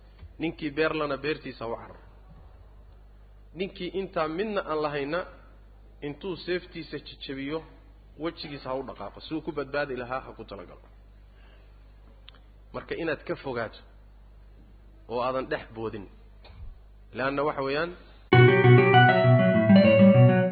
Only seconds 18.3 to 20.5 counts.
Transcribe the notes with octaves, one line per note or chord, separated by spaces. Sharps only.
B2 F#4
F#3 G4
B2 F#4
F#3 G4
B2 F#5
F#3 E5
B2
F#3
A2
G3
D5
A2 C#5
G3
B2
F#3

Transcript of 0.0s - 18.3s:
ninkii beerlana beertiisa ha u cararo ninkii intaa midna aan lahayna intuu seeftiisa jejabiyo wejigiisa ha u dhaqaaqo siduu ku badbaadi lahaa ha ku talagalo marka inaad ka fogaato oo aadan dhex boodin leanna waxa weeyaan